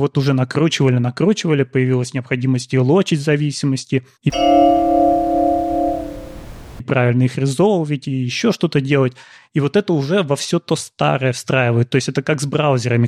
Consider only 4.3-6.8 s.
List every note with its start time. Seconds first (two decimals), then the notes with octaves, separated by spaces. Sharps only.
4.32 D4 E4 C5 C#5 E5 F5